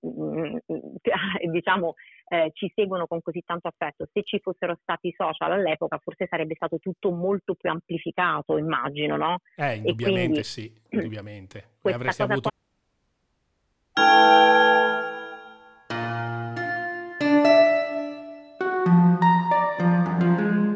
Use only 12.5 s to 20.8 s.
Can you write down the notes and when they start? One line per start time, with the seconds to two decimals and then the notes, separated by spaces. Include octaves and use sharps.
13.97 E3 A3 G5 F6 G#6 F7
15.90 A#2
16.56 F4
17.21 D4
17.45 E5
18.61 F#4
18.86 F3
19.22 A#5
19.51 D5
19.80 F3
20.06 F#2
20.21 F3
20.38 G#3